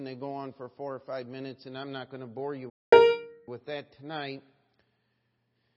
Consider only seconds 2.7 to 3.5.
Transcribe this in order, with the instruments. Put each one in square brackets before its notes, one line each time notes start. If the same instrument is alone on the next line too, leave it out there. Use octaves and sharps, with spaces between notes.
[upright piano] A#4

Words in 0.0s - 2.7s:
They go on for four or five minutes and i'm not going to bore you